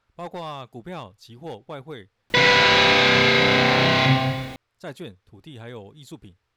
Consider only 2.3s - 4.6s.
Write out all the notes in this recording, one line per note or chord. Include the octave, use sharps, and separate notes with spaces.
C3 B4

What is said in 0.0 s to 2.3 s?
包括股票、期货、外汇、